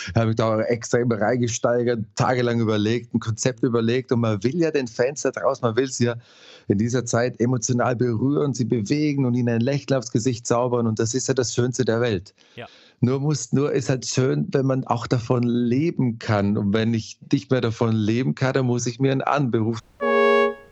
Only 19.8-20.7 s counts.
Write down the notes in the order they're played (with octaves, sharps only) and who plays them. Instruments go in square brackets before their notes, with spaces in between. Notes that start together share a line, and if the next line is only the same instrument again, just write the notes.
[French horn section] A#3 G#4 [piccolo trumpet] C#5